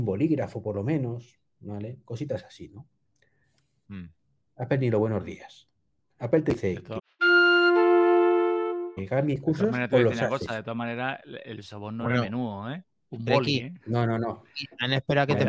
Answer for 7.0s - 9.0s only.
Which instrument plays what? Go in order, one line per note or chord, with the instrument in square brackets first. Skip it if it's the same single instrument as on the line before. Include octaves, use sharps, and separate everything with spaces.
[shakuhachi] F4 [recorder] F6
[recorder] A4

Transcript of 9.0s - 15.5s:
que hagas mis De todas cursos maneras, cosa, de todas maneras, el- soborno Bueno. era menudo, ¿eh? Un Treki. boli, ¿eh? No, no, no. Han esperado que te